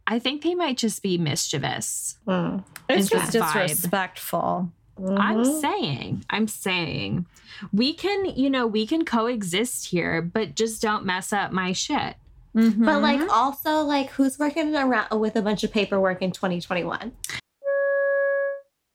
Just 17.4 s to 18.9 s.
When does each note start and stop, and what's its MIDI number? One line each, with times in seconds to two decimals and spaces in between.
17.65 18.58 73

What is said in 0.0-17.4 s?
I think they might just be mischievous. Mm. It's It's just that vibe. disrespectful. I'm Mhm. saying, I'm saying, we can, you know, we can coexist here, but just don't mess up my shit. But like Mm-hmm. also like who's working around with a bunch of paperwork in 2021?